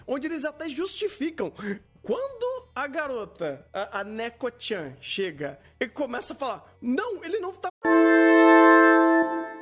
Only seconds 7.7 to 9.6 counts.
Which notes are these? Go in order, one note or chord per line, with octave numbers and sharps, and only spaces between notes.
E4 A4 C5 A5